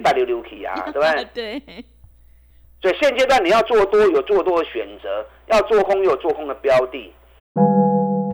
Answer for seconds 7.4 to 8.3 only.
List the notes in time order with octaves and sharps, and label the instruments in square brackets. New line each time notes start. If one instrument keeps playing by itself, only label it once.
[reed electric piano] D#3 G3 G#3 B4 F5 G#5